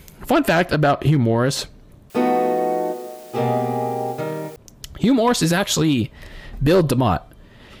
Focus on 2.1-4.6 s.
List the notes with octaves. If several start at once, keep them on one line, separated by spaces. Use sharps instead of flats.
F3 A3 B3 D#4 F#4 A4
B2 G#3 A#3 C4 G4 G#4
D#3 G3